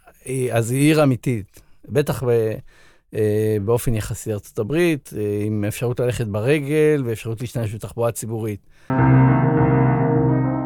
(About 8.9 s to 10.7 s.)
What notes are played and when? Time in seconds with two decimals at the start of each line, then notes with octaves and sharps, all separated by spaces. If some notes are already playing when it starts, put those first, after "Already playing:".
Already playing: C3
8.98 C2
9.12 A#3
9.27 D#3
9.41 C3
9.57 C2
9.70 A#3
9.86 D#3
9.99 C3
10.15 C2
10.29 D#4
10.44 C4